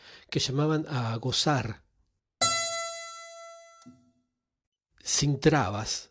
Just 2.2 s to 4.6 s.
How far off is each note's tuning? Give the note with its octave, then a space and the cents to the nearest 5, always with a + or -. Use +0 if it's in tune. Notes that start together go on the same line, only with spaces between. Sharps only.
E5 +30